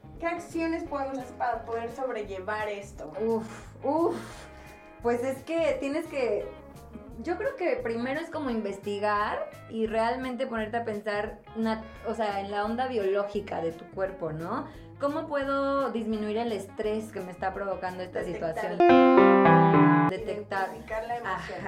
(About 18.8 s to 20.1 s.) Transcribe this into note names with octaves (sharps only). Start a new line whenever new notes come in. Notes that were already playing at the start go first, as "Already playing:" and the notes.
Already playing: F4
C4
G3
E3
D3